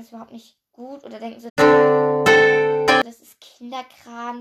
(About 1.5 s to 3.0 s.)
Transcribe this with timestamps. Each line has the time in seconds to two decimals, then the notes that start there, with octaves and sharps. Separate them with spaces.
1.58 D3 C4 D4
2.26 A4 C5 F#5 G5
2.88 C4 D5 G5 G#5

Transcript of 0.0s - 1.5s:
das überhaupt nicht gut oder denken so,